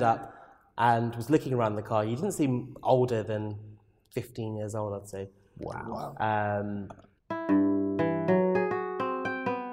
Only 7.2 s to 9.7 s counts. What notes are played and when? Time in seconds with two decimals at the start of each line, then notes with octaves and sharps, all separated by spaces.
7.30 E4
7.49 G2
7.99 E3
8.28 F#3
8.55 G#4
8.71 F#4
9.00 C4
9.25 G5
9.46 B3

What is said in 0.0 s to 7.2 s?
up and was looking around the car. He didn't seem older than 15 years old, I'd say. Wow. Um,